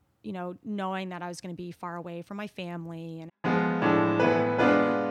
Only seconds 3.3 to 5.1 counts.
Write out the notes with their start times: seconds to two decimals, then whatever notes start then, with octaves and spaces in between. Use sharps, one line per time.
3.44 F3 G#3 B3 F4
3.82 A2 F3 G#3 D4
4.20 A2 E3 B3 E4 B4
4.59 G#3 B3 D4 F4 B4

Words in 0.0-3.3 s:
you know knowing that i was going to be far away from my family and